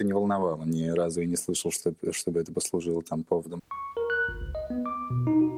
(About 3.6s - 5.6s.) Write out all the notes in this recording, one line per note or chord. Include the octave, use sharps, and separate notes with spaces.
C#6
A#4
F#6
G1
C#2
D#5
B3
D6
B2
D#4
F#4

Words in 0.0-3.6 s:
не волновало, ни разу я не слышал, что, чтобы это послужило там поводом